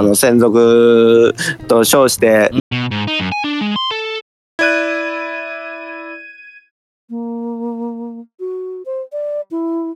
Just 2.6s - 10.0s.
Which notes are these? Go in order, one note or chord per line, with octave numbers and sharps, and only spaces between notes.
B2
G#2
D#4
F#2
G#5
D4
G#3
C6
A4
E4 D5 F#6 G#6 D#7
A#3
F#4
C5
D5
E4